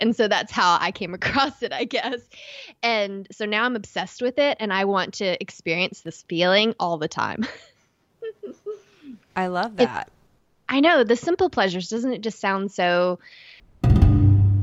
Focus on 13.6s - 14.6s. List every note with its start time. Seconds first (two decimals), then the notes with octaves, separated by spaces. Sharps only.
13.84 A#2
13.90 G#2
13.96 D#3
14.02 G2